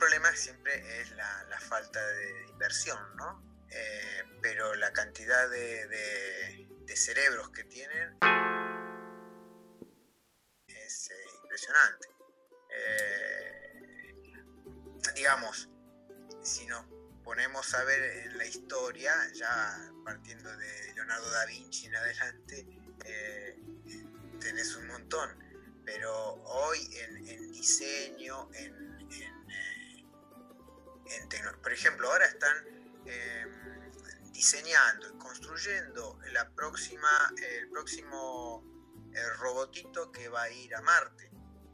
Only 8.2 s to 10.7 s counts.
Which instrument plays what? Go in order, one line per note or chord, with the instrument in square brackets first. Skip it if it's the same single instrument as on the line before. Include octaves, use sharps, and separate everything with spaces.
[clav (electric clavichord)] F3 A3 F#4 G#4 G#5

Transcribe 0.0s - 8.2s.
problema siempre es la, falta de inversión, ¿no? Eh, pero la cantidad de, cerebros que tienen